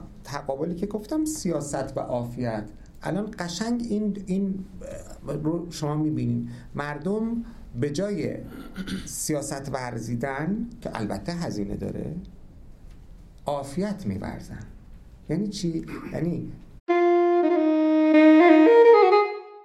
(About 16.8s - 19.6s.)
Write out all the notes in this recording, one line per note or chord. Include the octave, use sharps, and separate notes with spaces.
F4
D#4
F4
D#4
D#4
F4
D#4
A#4
A#4
G#4
F#4
G#4